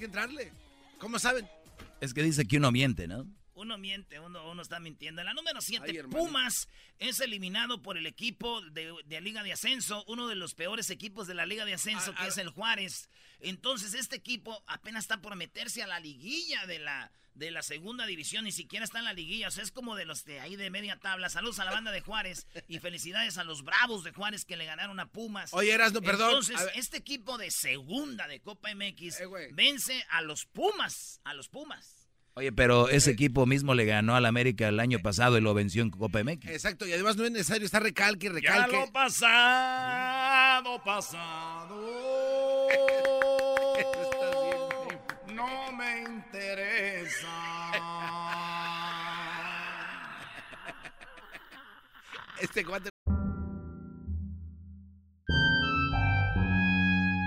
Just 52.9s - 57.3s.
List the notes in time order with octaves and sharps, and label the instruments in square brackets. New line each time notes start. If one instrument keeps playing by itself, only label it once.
[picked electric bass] E2 G3
[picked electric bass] E2 C#3 [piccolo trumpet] G6
[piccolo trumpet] E6
[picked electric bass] G1 [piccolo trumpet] G5
[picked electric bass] F#2 [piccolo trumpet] G#5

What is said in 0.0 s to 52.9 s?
entrarle. ¿Cómo saben? Es que dice que uno miente, ¿no? Uno miente, uno, uno está mintiendo. En la número 7, Pumas es eliminado por el equipo de, de, Liga de Ascenso, uno de los peores equipos de la Liga de Ascenso, ah, que ah. es el Juárez. Entonces, este equipo apenas está por meterse a la liguilla de la, de la segunda división, ni siquiera está en la liguilla. O sea, es como de los de ahí de media tabla. Saludos a la banda de Juárez y felicidades a los bravos de Juárez que le ganaron a Pumas. Oye, eras, no, perdón. Entonces, este equipo de segunda de Copa MX eh, vence a los Pumas, a los Pumas. Oye, pero ese equipo mismo le ganó al América el año pasado y lo venció en Copa MX. Exacto, y además no es necesario estar recalque y recalque. Ya lo pasado, pasado. Este cuate